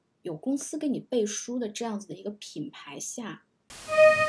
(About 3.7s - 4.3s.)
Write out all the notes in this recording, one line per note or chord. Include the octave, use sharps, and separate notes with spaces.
D#5